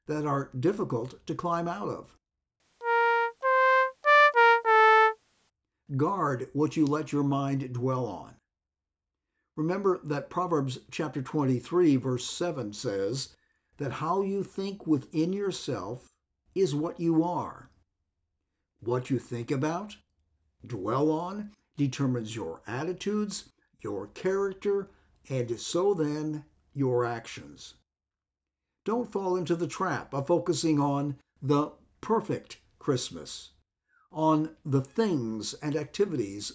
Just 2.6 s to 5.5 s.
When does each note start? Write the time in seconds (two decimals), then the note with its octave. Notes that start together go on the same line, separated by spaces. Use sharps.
2.84 A#4
3.45 C5
4.06 D5
4.36 A#4
4.66 A4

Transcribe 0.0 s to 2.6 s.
that are difficult to climb out of.